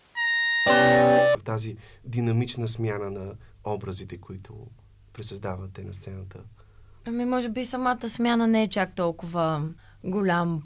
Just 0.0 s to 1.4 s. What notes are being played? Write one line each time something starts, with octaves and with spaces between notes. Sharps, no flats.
A#5
B3 C#4 G4 D5 C6